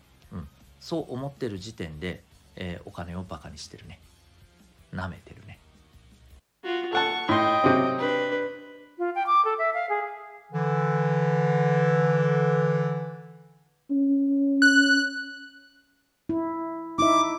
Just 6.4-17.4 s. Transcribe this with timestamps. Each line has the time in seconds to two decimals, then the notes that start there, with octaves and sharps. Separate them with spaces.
6.64 F4 F#4
6.93 A4 F#5 A5 C#6
7.29 A2 D#5 G5 C6
7.64 C3 F#3 C4
7.98 D4 B4
8.98 F4
9.15 G5
9.27 D6
9.45 A4
9.59 E5
9.74 F5
9.89 G#4
10.52 D3 E3
13.91 C#4
14.62 F#6
16.29 E4
16.99 D#4 E4 E5 D6